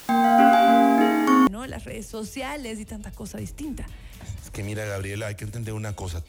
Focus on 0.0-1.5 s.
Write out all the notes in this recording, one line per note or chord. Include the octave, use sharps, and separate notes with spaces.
A#3 G5
F5
C#4 G4 F5
G#5
A#3
D#4 G#4
C4 C#6